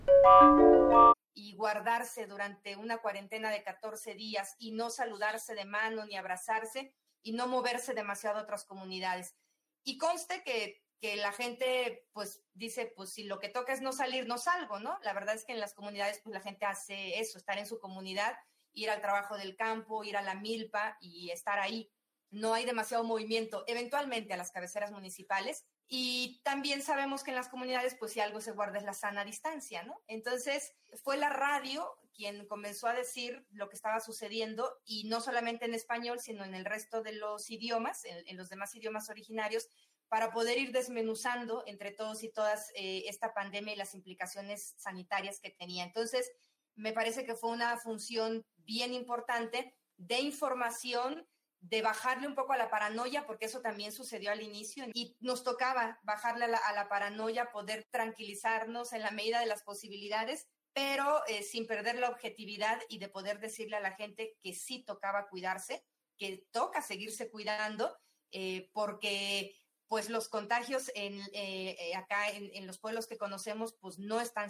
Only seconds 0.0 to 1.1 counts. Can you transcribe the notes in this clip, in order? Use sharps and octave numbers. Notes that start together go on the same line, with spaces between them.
C#5
F#5 B5 D6
D4
F4 A4 D5 F5
C5
F5 A#5 D6